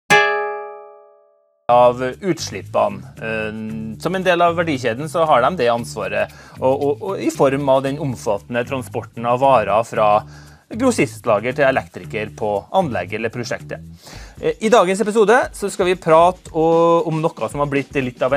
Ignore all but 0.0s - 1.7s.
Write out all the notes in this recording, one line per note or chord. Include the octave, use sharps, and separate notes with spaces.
G#4 D5 E5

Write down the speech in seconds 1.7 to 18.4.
av utslippene. Eh, som en del av verdikjeden så har de det ansvaret, og, og, og i form av den omfattende transporten av varer fra grossistlager til elektriker på anlegget eller prosjektet. Eh, I dagens episode så skal vi prate om noe som har blitt litt av